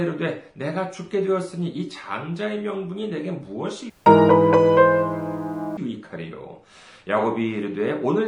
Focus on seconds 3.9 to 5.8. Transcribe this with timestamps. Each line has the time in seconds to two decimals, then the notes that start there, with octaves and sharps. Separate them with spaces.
4.06 G#2 E3 G#3 A#4 A#5
4.29 B4 B5
4.53 B4 B5
4.77 C5 C6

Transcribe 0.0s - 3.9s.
이르되 내가 죽게 되었으니 이 장자의 명분이 내게 무엇이